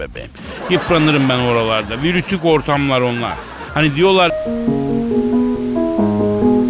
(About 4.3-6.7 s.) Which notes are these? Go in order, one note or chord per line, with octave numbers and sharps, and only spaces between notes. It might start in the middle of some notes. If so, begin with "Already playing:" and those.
Already playing: D#5
A#3
C#3
A#3
B2 G#4
B3
B2
E4
G#2
G#3
B2 G#4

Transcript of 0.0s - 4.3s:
bebeğim. Yıpranırım ben oralarda. Virütük ortamlar onlar. Hani diyorlar